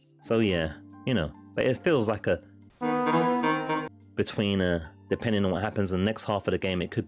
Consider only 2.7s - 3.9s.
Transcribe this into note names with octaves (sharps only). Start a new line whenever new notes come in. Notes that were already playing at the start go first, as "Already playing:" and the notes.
D#3 B3
D#3
E3 B3
D#3 C4
D#3